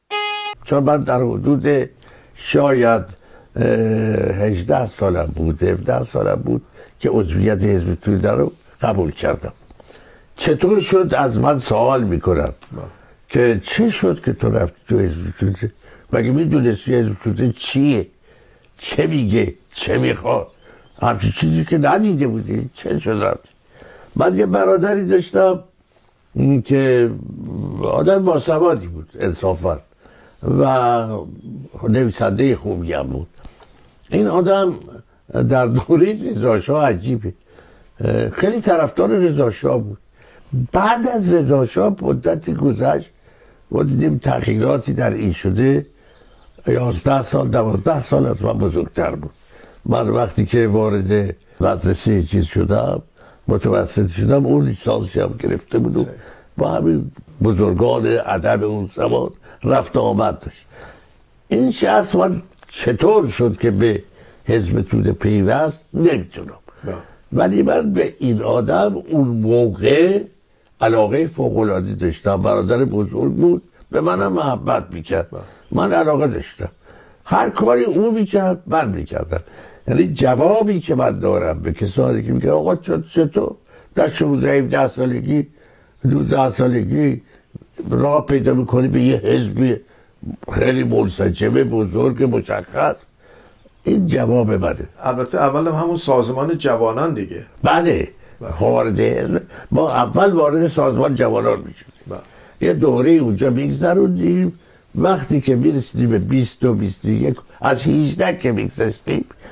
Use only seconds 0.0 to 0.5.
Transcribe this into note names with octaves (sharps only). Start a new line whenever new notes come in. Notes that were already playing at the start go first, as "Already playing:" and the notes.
G#4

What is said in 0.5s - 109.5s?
چون من در حدود شاید 18 سالم بود 17 سالم بود که عضویت حزب توده رو قبول کردم. چطور شد؟ از من سوال می‌کنم. که چه شد که تو رفتی تو حزب توده؟ مگه می‌دونستی حزب توده چیه؟ چه میگه؟ چه می‌خواد؟ همچین چیزی که ندیده بودی؟ چه شد رفتی؟ من یه برادری داشتم که آدم باسوادی بود انصافا و نویسنده خوبی هم بود. این آدم در دوره رضاشاه عجیبه. خیلی طرفدار رضاشاه بود. بعد از رضاشاه مدتی گذشت ما دیدیم تغییراتی در این شده. یازده سال دوازده سال از من بزرگتر بود. من وقتی که وارد مدرسه چیز شدم متوسط شدم اون لیسانسی هم گرفته بود و با همین بزرگان ادب اون زمان رفت آمد داشت. این شخص من چطور شد که به حزب توده پیوست؟ نمی‌تونم. ولی من به این آدم اون موقع علاقه فوقلاده داشتم. برادر بزرگ بود. به منم محبت می‌کرد. من علاقه داشتم. هر کاری او می‌کرد من می‌کردم. یعنی جوابی که من دارم به کسانی که میگن آقا چط- چطور؟ در 16 17 سالگی 12 سالگی راه پیدا می‌کنی به یه حزبی خیلی منسجم بزرگ مشخص. این جواب منه. البته اول هم همون سازمان جوانان دیگه. بله. وارد حزب ما اول وارد سازمان جوانان می‌شدیم. بله. یه دوره اونجا میگذروندیم. وقتی که می‌رسیدیم به 20 و 21 از 18 که میگذشتیم